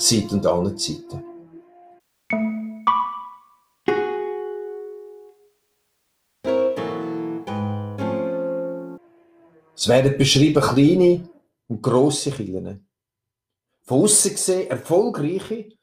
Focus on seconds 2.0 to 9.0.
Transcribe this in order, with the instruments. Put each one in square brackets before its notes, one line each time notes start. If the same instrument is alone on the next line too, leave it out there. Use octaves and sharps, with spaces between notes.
[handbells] A3 C#7
B5 C#6 D6
[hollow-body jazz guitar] F#4 G#4
[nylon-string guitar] C4 E4 A#4 C#5
B2 E3 F#3 A#3 F#4 A4
G#2 B4 G5
F3 A3 C4 C#4